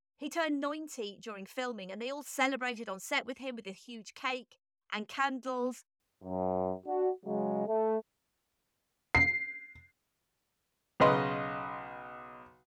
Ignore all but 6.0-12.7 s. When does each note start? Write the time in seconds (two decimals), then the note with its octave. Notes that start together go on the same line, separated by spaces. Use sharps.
6.24 F#2
6.86 D4 F#4
7.26 C#3 F#3 G#3
7.67 A3
9.15 C7
11.00 B1 C#3 B4 D#5 C6